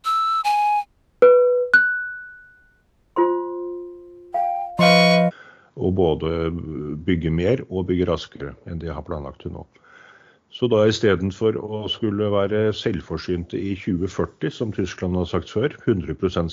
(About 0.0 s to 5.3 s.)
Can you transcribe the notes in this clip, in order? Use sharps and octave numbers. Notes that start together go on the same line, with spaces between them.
E6
G#5
B4
F#6
F4 C5 C6
F5 G5
F3 B4 D#5 F5 C6 C#6